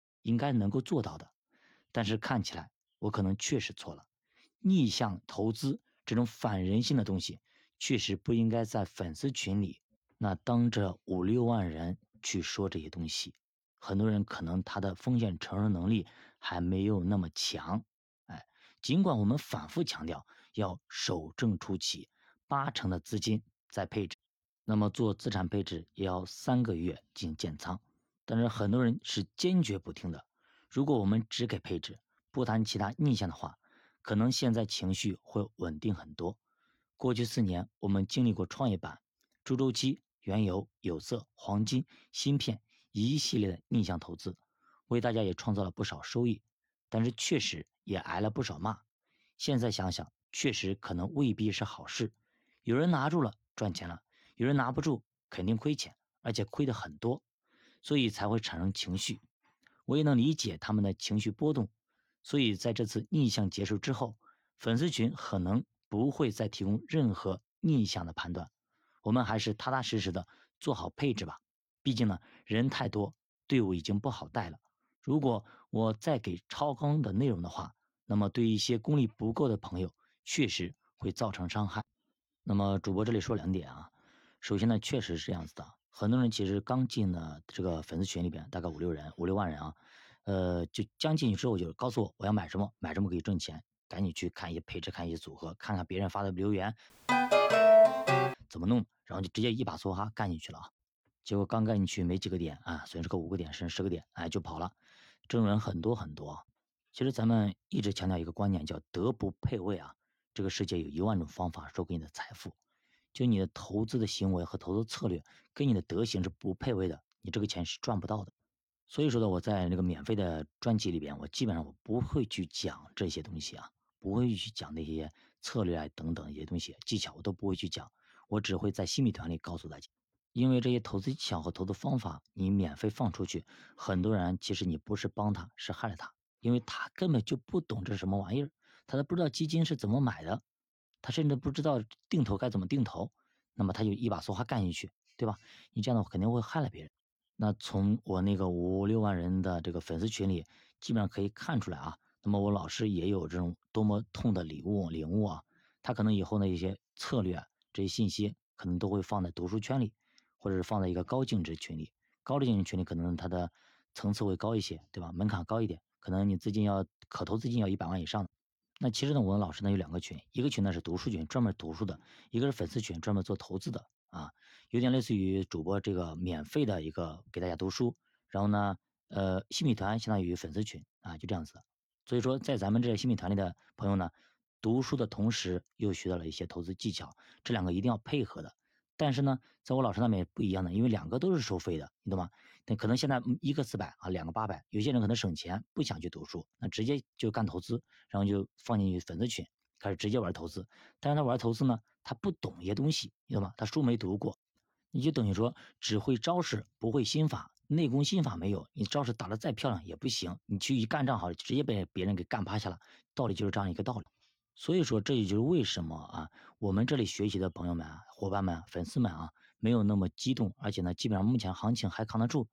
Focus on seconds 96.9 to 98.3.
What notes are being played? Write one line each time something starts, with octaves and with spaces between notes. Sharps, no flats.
B3 G5
F4 G#4 D5 D#5
A3 A#4 E5
C4
C3 F#3 C#4 G4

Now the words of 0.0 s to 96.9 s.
应该能够做到的。但是看起来我可能确实错了。逆向投资这种反人性的东西，确实不应该在粉丝群里那当着五六万人去说这些东西。很多人可能他的风险承受能力还没有那么强。哎，尽管我们反复强调要守正出奇，八成的资金在配置。那么做资产配置也要三个月进行建仓，但是很多人是坚决不听的。如果我们只给配置，不谈其他逆向的话，可能现在情绪会稳定很多。过去四年，我们经历过创业板、猪周期、原油、有色、黄金、芯片一系列的逆向投资，为大家也创造了不少收益，但是确实也挨了不少骂。现在想想，确实可能未必是好事。有人拿住了，赚钱了。有人拿不住，肯定亏钱，而且亏的很多，所以才会产生情绪。我也能理解他们的情绪波动，所以在这次逆向结束之后，粉丝群可能不会再提供任何逆向的判断。我们还是踏踏实实的做好配置吧。毕竟呢，人太多，队伍已经不好带了。如果我再给超纲的内容的话，那么对一些功力不够的朋友，确实会造成伤害。那么主播这里说两点啊。首先呢，确实是这样子的。很多人其实刚进了这个粉丝群里边，大概五六人、五六万人啊，呃，就将进去之后就告诉我我要买什么，买什么可以挣钱，赶紧去看一些配置，看一些组合，看看别人发的留言